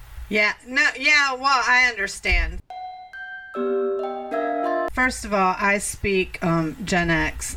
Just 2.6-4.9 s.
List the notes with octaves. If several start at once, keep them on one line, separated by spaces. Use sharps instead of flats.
F#5
G6
B3 G4 D5 E6
D#5 G5
D4 A#4 E5 F5 E6 G#6
F4 D#5 C6 A6